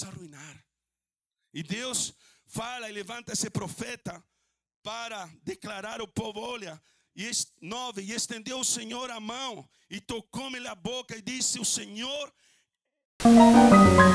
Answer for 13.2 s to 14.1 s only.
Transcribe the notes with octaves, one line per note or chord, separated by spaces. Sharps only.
A#3
E5 A#5
B3 D4 G5
G3 D#6 B6
F#2 F#3
F#3 C6 G#6 A#6